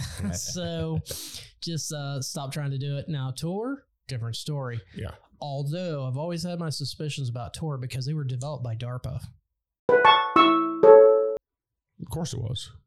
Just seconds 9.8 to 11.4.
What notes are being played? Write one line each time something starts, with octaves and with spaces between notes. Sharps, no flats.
B4
A5 C#6
E4 C#6 E6
A4 C#5